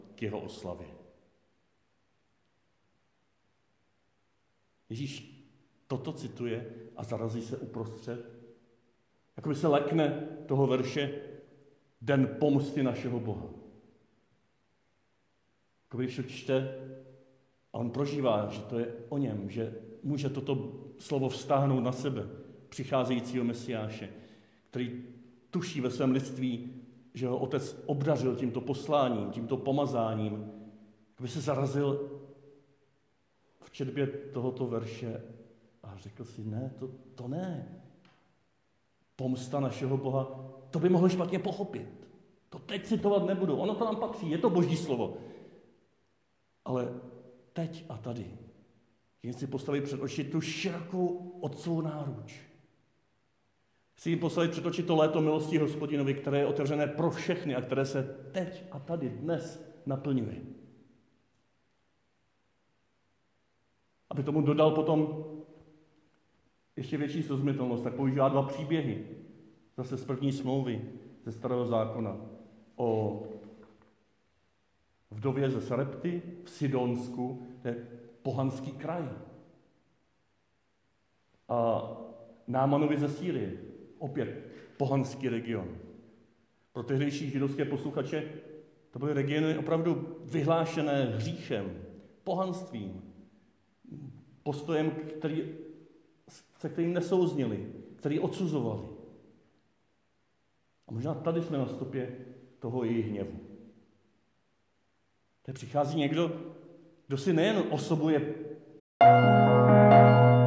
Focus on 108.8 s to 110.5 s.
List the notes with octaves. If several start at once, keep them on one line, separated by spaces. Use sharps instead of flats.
B2 F5
G#3
B2
G#3
B2 F5
B2